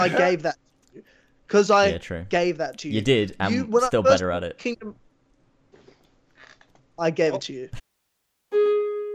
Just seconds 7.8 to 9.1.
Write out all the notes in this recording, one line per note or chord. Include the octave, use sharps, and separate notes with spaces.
G#4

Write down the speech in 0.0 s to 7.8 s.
I gave that. Because I Yeah, true. gave that to you. You did. I'm You- when still first better at it. Kingdom. I gave it to you. You're